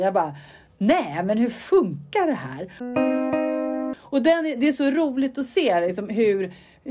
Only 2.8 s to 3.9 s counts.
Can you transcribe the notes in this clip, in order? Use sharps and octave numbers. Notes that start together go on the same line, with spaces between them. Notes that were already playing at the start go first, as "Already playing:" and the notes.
Already playing: B3
C4 D#4
D#4